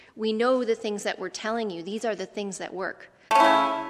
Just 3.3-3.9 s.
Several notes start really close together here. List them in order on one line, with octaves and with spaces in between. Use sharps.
A3 C#4 E4 C#3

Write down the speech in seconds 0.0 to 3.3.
We know the things that we're telling you, these are the things that work.